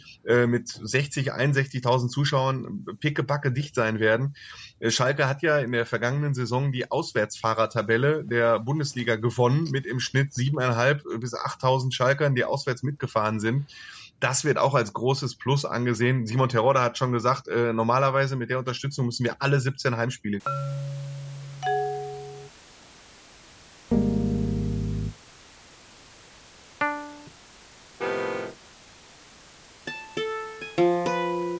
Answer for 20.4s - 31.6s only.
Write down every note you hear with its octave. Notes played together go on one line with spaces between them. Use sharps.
C#3
G#4 F#5
G#1 G3 G#3 A#3
D4
A2 C3 D#3 F3 B3 G4
A5
A4
G#5
F3
B4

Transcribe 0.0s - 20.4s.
äh, mit 60, 61.000 Zuschauern pickepacke dicht sein werden. Äh, Schalke hat ja in der vergangenen Saison die Auswärtsfahrertabelle der Bundesliga gewonnen mit im Schnitt siebeneinhalb bis 8.000 Schalkern, die auswärts mitgefahren sind das wird auch als großes Plus angesehen. Simon Terodde hat schon gesagt, äh, normalerweise mit der Unterstützung müssen wir alle 17 Heimspiele